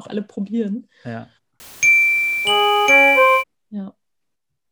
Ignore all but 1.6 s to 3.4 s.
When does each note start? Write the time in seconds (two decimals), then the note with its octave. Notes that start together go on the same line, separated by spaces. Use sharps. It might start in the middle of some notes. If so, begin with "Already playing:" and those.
1.83 D7
2.47 G#4 F#7
2.88 C#4 D7
3.16 C5